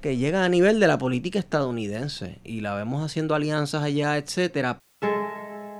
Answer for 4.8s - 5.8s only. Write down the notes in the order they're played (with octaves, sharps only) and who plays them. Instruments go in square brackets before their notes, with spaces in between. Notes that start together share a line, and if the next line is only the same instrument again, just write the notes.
[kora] G#3 A4 E5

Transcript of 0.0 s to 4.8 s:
Que llega a nivel de la política estadounidense y la vemos haciendo alianzas allá, etcétera.